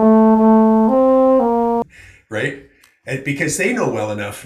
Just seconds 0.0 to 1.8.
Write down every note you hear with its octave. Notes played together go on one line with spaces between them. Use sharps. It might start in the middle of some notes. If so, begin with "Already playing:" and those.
Already playing: A3
A3
C4
A#3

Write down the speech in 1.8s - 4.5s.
right? And because they know well enough